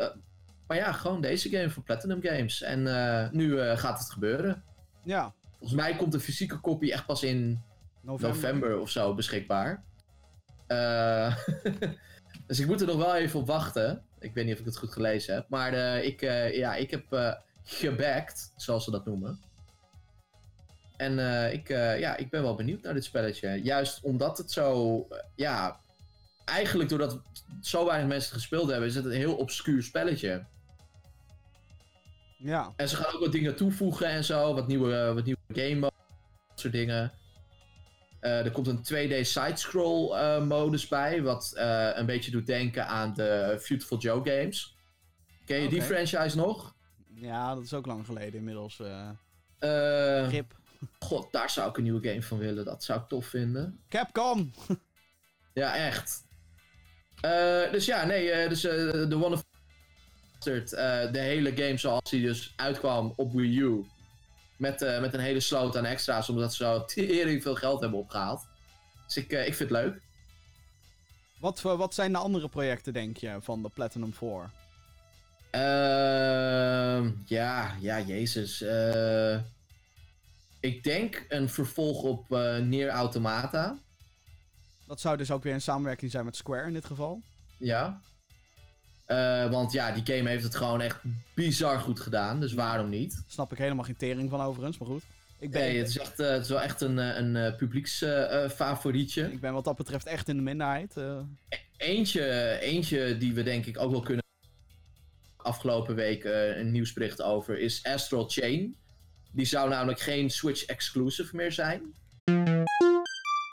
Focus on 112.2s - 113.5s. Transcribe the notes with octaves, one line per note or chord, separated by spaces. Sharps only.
F3
E3
G#5
F4
G6
D6